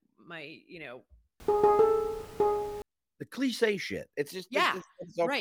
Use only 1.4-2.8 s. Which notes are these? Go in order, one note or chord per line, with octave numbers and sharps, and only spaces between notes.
G#4
G#4
A4
G#4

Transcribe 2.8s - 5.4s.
The cliche shit. It's just Yeah, it's, it's all right.